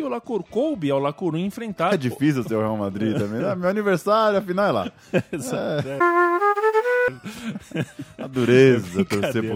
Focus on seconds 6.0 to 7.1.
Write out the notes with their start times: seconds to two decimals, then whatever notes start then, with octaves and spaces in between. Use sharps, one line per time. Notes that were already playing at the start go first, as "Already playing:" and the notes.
Already playing: F4
6.39 G#4
6.55 G#4
6.61 A4
6.72 A4
6.82 B4